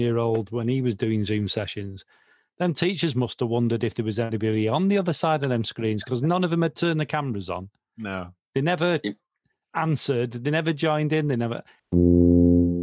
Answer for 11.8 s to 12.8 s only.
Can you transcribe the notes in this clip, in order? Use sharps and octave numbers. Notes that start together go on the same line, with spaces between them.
F2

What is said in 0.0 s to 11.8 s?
year old when he was doing Zoom sessions, them teachers must have wondered if there was anybody on the other side of them screens because none of them had turned the cameras on. No. They never answered. They never joined in. They never.